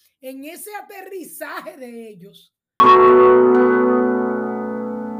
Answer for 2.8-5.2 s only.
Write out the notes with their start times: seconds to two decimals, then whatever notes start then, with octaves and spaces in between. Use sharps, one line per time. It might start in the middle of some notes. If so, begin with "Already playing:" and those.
Already playing: B2 F#3 A3 C#4
3.08 B3
3.54 B3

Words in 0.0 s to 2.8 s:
en ese aterrizaje de ellos,